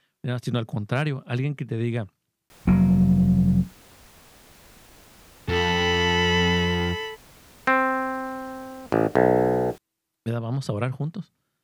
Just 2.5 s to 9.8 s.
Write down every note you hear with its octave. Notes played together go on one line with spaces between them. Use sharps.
F1 F#3 A#3
F2 A4 B5
C4
A1
B1